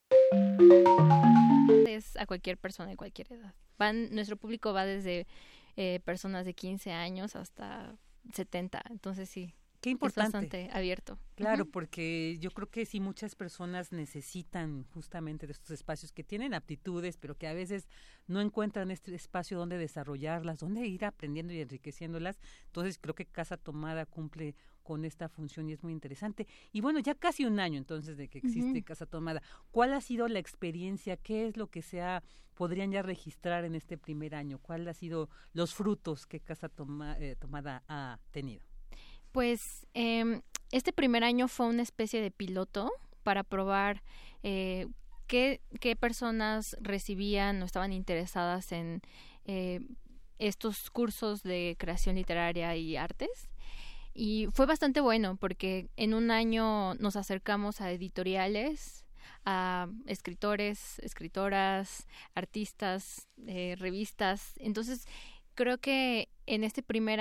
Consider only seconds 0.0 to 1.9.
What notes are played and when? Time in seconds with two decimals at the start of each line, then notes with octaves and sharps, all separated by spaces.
0.11 C5
0.32 G3
0.59 F4
0.70 C#5
0.86 A#5
0.98 D#3
1.10 G#5
1.23 A#3
1.36 G#5
1.50 C#4
1.69 A4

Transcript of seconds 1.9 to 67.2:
es a cualquier persona de cualquier edad van, nuestro público va desde eh, personas de 15 años hasta 70, entonces sí. Qué importante. Es bastante abierto. Claro, porque yo creo que sí muchas personas necesitan justamente de estos espacios que tienen aptitudes, pero que a veces no encuentran este espacio donde desarrollarlas, donde ir aprendiendo y enriqueciéndolas. Entonces creo que Casa Tomada cumple con esta función y es muy interesante. Y bueno, ya casi un año entonces de que existe Casa Tomada. ¿Cuál ha sido la experiencia? ¿Qué es lo que se ha, podrían ya registrar en este primer año? ¿Cuál ha sido los frutos que Casa eh, Tomada ha tenido? Pues eh, este primer año fue una especie de piloto para probar eh, qué, qué, personas recibían o estaban interesadas en eh, estos cursos de creación literaria y artes y fue bastante bueno porque en un año nos acercamos a editoriales, a escritores, escritoras, artistas, eh, revistas. Entonces, creo que en este primer